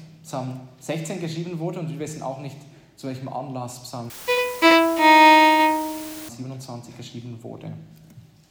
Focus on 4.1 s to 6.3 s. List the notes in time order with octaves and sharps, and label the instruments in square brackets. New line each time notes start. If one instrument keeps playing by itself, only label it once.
[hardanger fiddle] B4
E4
D#4